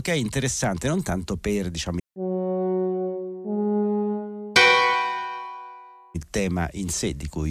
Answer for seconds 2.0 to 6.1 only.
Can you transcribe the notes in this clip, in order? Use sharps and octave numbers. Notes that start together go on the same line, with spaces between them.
F#3
G#3
F#4 B4 G5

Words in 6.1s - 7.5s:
il tema in sé di cui